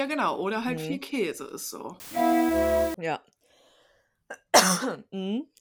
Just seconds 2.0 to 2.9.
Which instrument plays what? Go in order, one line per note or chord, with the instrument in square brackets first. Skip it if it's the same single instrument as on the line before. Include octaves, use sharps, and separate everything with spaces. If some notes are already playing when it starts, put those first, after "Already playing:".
[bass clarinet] B3 [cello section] E4 [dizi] F5
[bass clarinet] D2 [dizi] E5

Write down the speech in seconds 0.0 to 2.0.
genau. Oder halt viel Mhm. Käse ist so.